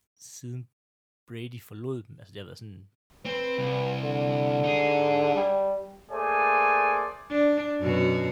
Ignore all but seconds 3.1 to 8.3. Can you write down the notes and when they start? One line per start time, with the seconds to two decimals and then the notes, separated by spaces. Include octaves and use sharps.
3.25 C4 B4
3.58 C2
4.02 D3
4.64 D#4 G#4
5.35 G3
6.11 A3 A#3 G#4 C5 D5 G#5
7.31 D4
7.82 F#2 B2 F#4